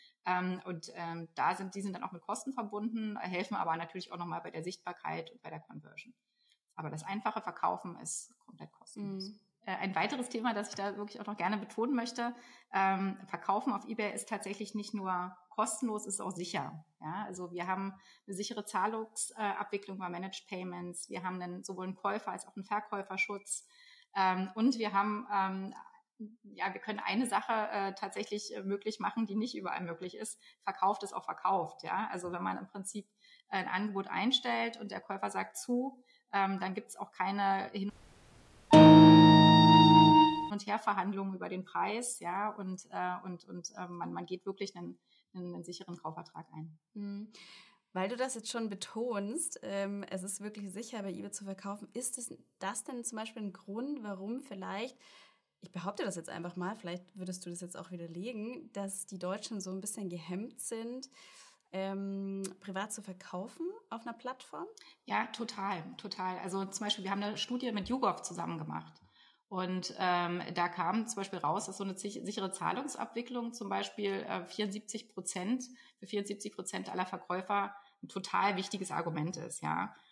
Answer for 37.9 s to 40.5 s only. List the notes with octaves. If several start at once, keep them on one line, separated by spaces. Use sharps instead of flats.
A2 E3 D#4 A#5